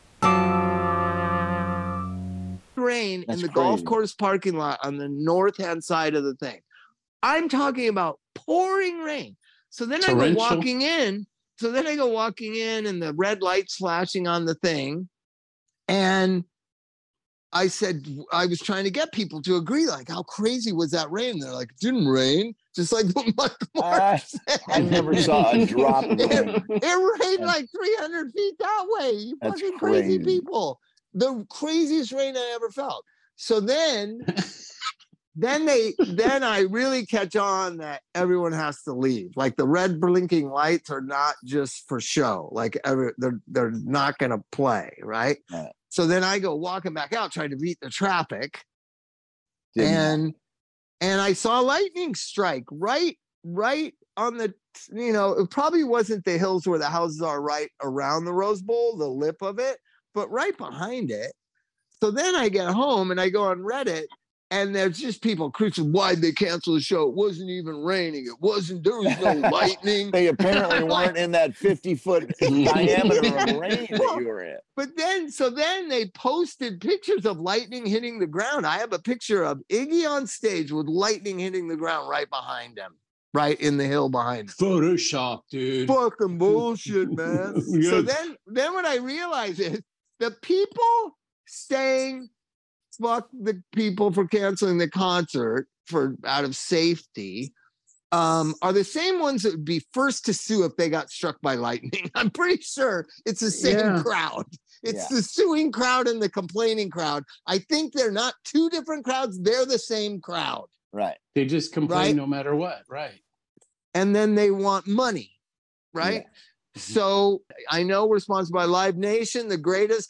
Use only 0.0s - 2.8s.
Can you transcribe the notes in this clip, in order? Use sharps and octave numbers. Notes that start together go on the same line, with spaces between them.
F#2 F3 F#3 F4 A5 D6 E6